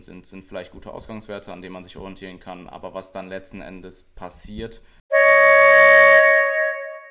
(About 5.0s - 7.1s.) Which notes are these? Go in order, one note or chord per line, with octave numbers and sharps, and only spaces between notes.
C#5 D#5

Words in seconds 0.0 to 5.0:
sind. Sind vielleicht gute Ausgangswerte, an denen man sich orientieren kann, aber was dann letzten Endes passiert,